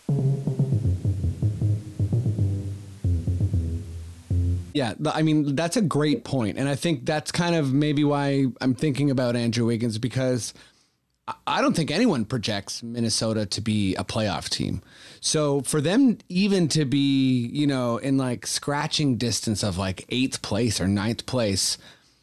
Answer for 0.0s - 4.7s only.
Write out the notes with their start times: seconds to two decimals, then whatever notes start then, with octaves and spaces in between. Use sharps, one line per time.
0.09 C#3
0.19 C3
0.29 C#3
0.47 C3
0.59 C3
0.72 G#2
0.85 F2
1.05 G2
1.24 E2
1.42 G#2
1.61 G#2
1.99 G2
2.13 A#2
2.26 G#2
2.39 G2
3.04 F2
3.15 E2
3.27 F2
3.40 G2
3.53 E2
4.31 F2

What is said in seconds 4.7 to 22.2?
Yeah, I mean that's a great point, and I think that's kind of maybe why I'm thinking about Andrew Wiggins because I- I don't think anyone projects Minnesota to be a playoff team. So for them even to be, you know, in like scratching distance of like eighth place or ninth place,